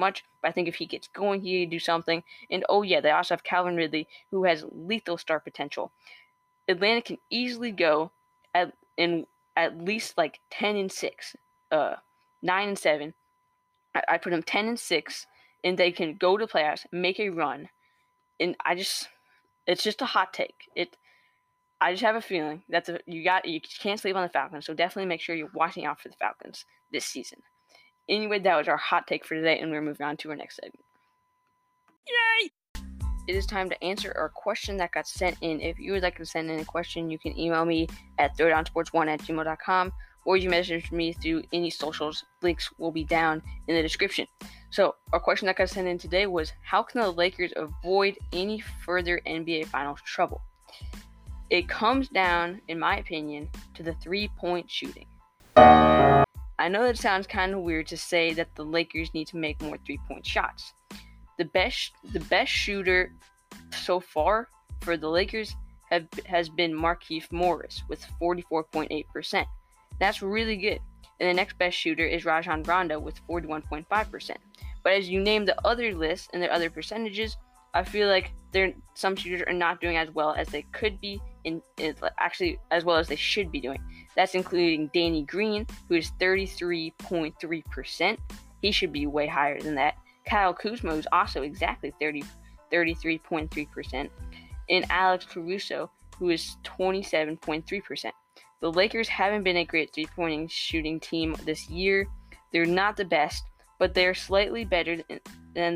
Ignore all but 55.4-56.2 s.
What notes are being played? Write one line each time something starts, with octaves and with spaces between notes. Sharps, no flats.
D#2 D#5 F#5
C#3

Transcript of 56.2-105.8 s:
I know that sounds kind of weird to say that the Lakers need to make more three point shots. The best, the best shooter so far for the Lakers have, has been Markieff Morris with 44.8%. That's really good and the next best shooter is Rajon Rondo with 41.5%. But as you name the other lists and their other percentages, I feel like some shooters are not doing as well as they could be, in, actually as well as they should be doing. That's including Danny Green, who is 33.3%. He should be way higher than that. Kyle Kuzma is also exactly 30, 33.3%, and Alex Caruso, who is 27.3%. The Lakers haven't been a great three point shooting team this year. They're not the best, but they're slightly better than